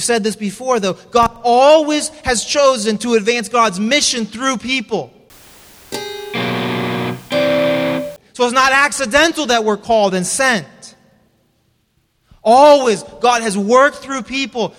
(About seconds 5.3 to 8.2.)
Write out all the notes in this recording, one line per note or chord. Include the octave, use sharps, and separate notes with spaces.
G4 G#4
B2 F#3 A#3
E3 C4 D5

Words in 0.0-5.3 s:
said this before, though. God always has chosen to advance God's mission through people.